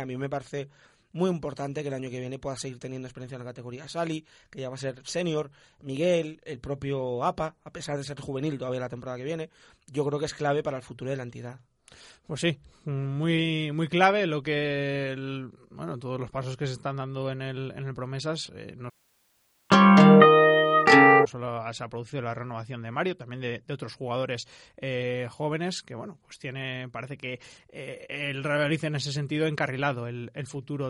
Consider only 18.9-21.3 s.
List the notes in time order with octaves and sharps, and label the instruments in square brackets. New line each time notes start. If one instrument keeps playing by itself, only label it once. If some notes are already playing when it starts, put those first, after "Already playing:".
[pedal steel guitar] G3 [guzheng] F4 G4 C#5
[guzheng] D#3 F5
[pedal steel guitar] D#5
[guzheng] C#3 A4 A#4 [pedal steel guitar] G4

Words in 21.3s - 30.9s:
solo se ha producido la renovación de Mario también de, otros jugadores eh, jóvenes que bueno pues tiene parece que eh, el Real en ese sentido encarrilado el, el futuro